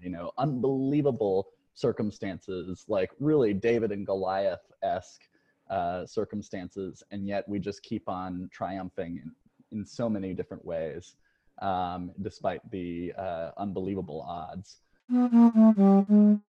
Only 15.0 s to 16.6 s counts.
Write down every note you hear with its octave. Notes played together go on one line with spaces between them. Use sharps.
B3
A#3
A3
G3
G#3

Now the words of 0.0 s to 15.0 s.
You know, unbelievable circumstances, like really David and Goliath esque uh, circumstances, and yet we just keep on triumphing in, in so many different ways, um, despite the uh, unbelievable odds.